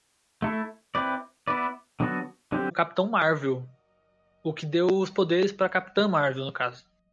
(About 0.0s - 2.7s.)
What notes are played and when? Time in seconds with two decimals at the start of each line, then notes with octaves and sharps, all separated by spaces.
0.42 A3 E4 A4
0.95 C4 E4 B4 D5
1.48 B3 E4 B4 D5
2.00 D3 F#3 B3 F#4 A4
2.52 D3 F#3 C4 G4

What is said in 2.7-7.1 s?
Capitão Marvel, o que deu os poderes para Capitã Marvel, no caso.